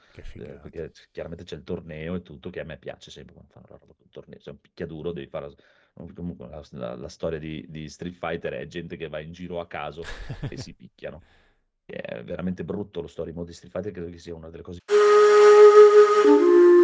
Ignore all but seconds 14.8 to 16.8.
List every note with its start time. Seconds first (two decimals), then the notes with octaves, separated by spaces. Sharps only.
14.90 G#4
16.26 D4
16.38 F4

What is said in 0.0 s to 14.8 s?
Che Eh, figata. perché c- chiaramente c'è il torneo e tutto, che a me piace sempre quando fanno la roba col torneo, sei un picchiaduro, devi fare... Comunque la, la- la storia di, di Street Fighter è gente che va in giro a caso e si picchiano. È veramente brutto lo story mode di Street Fighter, credo che sia una delle cose